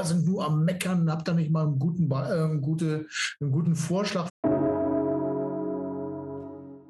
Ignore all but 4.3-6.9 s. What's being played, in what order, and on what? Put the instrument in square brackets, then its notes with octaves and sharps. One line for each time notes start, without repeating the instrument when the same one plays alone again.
[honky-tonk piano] F#2 C#3 F#3 D#4 E4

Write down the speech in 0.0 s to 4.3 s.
sind nur am Meckern, habt da nicht mal einen guten, äh, gute, einen guten Vorschlag,